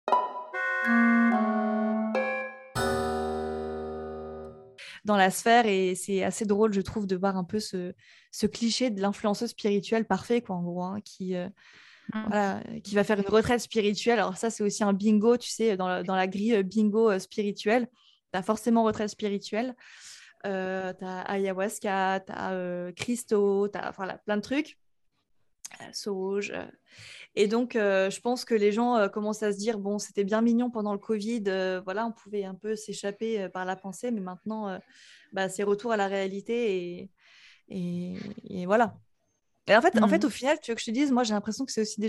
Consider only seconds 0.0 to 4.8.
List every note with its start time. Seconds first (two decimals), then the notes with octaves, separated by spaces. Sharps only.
0.08 D#5 B5
0.53 F#4 C5
0.85 A#3 G#6 C7
1.32 G#3 A3 F#5 C#6
2.15 C5 C#5 G5
2.76 D#2 D#3 B3 A4 F#5